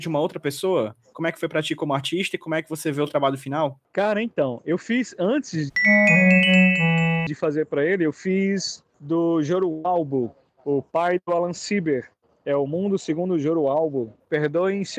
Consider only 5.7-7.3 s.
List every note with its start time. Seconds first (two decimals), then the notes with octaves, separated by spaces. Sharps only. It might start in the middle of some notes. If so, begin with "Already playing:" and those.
5.76 B6
5.85 G#3 C#7
6.07 E3 D#7
6.16 F#3
6.31 E7
6.43 F#3 F#7
6.54 E7
6.75 E3 E7
6.98 E7